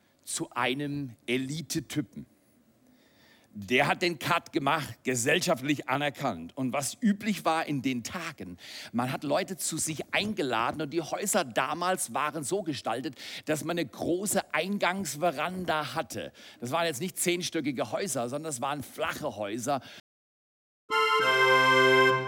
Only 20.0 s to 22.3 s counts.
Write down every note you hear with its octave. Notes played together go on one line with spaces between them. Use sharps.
A4 C6 F6
C3 C5 C6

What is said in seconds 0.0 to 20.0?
zu einem Elite-Typen der hat den Cut gemacht, gesellschaftlich anerkannt. Und was üblich war in den Tagen, man hat Leute zu sich eingeladen und die Häuser damals waren so gestaltet, dass man eine große Eingangsveranda hatte. Das waren jetzt nicht zehnstöckige Häuser, sondern das waren flache Häuser.